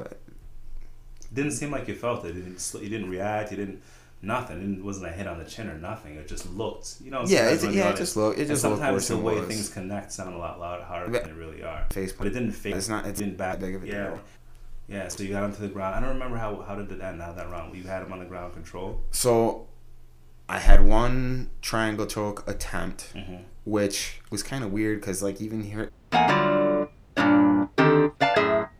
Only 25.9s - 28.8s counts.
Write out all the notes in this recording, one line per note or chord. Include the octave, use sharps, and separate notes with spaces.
E2 A#3 F#5 G#5
D3 F#3 G3 F4 D5
G2 A#2 G3 D4 C#5
D3 D#3 C4 G4 A4
B4 D5 F5 A5
F#2 A2 G#4 E5